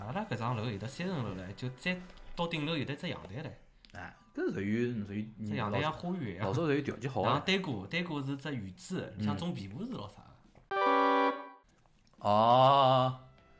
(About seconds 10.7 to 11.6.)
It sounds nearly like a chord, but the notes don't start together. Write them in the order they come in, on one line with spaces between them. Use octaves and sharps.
G4 D5 B4 C#4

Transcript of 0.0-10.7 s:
阿拉搿幢楼有得三层楼唻，就再到顶楼有得只阳台唻。哎，搿属于属于这阳台像花园一样。老早属于条件好个。单锅，单锅是只院子，像种皮布是咾啥。